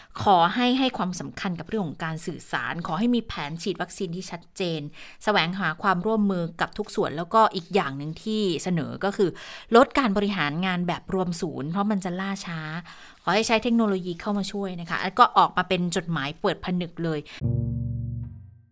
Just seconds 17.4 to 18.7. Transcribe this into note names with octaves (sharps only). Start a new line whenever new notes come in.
C#2 F#2 A#2